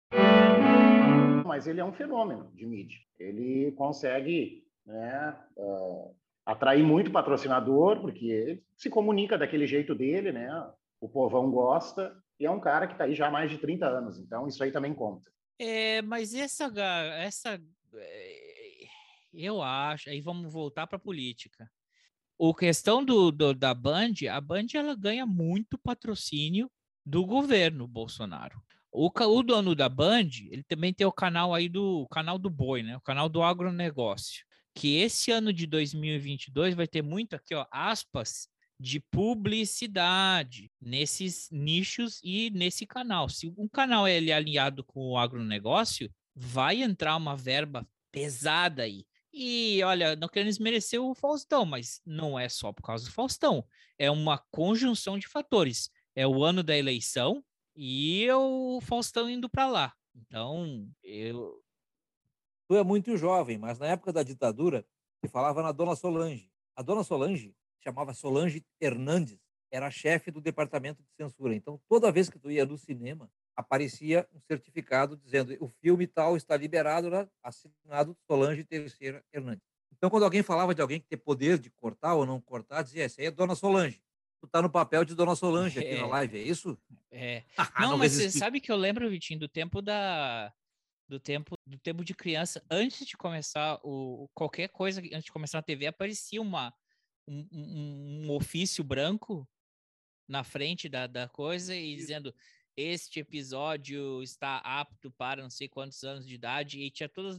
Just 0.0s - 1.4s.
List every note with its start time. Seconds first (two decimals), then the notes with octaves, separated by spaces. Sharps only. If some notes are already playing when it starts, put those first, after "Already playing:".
0.14 G3 A3 B4
0.57 A3 B3 C#4
1.04 D3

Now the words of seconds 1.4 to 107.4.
mas ele é um fenômeno de mídia. Ele consegue né, ah, atrair muito patrocinador, porque ele se comunica daquele jeito dele, né? o povão gosta, e é um cara que está aí já há mais de 30 anos, então isso aí também conta. É, mas essa, essa, é, eu acho. Aí vamos voltar para a política. O questão do, do- da Band, a Band ela ganha muito patrocínio do governo Bolsonaro. O, o dono da Band, ele também tem o canal aí do canal do boi, né? O canal do agronegócio. Que esse ano de 2022 vai ter muito aqui, ó, aspas, de publicidade nesses nichos e nesse canal. Se um canal é ele alinhado com o agronegócio, vai entrar uma verba pesada aí. E olha, não querendo desmerecer o Faustão, mas não é só por causa do Faustão. É uma conjunção de fatores. É o ano da eleição e o Faustão indo para lá. Então, eu. Tu é muito jovem, mas na época da ditadura, se falava na Dona Solange. A Dona Solange chamava Solange Hernandes, era chefe do departamento de censura. Então, toda vez que tu ia no cinema, aparecia um certificado dizendo o filme tal está liberado, né? assinado Solange Terceira Hernandes. Então, quando alguém falava de alguém que tem poder de cortar ou não cortar, dizia, essa aí é Dona Solange. Tu tá no papel de Dona Solange aqui É. na live, é isso? É. Ah, Não, não mas você sabe que eu lembro, Vitinho, do tempo da do tempo do tempo de criança, antes de começar o qualquer coisa, antes de começar na TV, aparecia uma um, um- um ofício branco na frente da, da coisa e dizendo este episódio está apto para não sei quantos anos de idade e tinha todos os